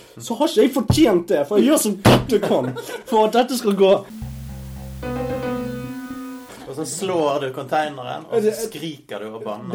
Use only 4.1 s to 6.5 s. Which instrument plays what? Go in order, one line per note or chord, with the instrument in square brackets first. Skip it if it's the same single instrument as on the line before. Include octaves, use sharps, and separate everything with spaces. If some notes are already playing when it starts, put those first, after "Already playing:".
Already playing: [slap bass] A3
C2
C2
C2
[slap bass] C3 [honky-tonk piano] B3
[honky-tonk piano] C4
[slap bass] C2 [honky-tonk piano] C4
[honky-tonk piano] B3
[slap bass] A3
C4
C4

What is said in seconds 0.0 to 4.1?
Så har ikke jeg fortjent det, for jeg gjør så godt jeg kan for at dette skal gå.